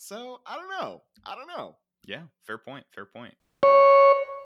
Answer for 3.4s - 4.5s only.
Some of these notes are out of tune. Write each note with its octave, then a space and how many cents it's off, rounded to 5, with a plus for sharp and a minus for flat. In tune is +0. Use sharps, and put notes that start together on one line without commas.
C#5 -5